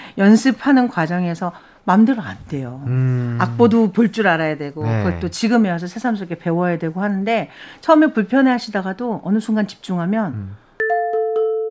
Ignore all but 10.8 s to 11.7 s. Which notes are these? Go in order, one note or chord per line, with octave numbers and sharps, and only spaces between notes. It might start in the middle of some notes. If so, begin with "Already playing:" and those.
Already playing: A4 A6
F5
A4
A4